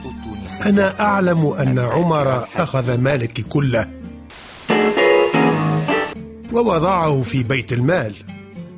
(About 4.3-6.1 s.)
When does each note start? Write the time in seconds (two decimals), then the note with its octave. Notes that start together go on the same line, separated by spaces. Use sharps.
4.70 A3 D4 D#4 F#4 G#4
4.97 F4 G#4 A#4 B4 C#5
5.34 D3 E3 A#3 C#4 F#4 G#4
5.52 G#2 D#3
5.88 D4 E4 F4 G4 A4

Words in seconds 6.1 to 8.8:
ووضعه في بيت المال.